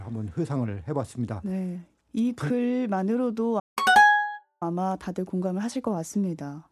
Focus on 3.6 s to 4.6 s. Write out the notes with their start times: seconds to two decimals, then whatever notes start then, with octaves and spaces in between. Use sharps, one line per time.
3.78 C#6
3.87 F#5
3.96 G#5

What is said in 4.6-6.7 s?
아마 다들 공감을 하실 것 같습니다.